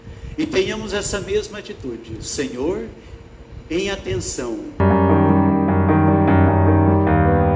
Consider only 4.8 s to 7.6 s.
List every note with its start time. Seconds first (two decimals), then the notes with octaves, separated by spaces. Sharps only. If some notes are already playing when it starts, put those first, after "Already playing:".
Already playing: F#2 G3
4.91 F#2
5.09 D#3
5.29 G3
5.50 F#2
5.68 F#2
5.88 D#3
6.08 G3
6.27 F#2
6.48 F#2
6.67 D#3
6.87 G3
7.07 D#2
7.25 B3